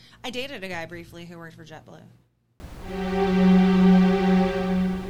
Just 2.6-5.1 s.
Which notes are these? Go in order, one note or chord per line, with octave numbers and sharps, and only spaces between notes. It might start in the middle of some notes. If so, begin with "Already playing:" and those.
F#3 G4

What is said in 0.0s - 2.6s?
I dated a guy briefly who worked for JetBlue.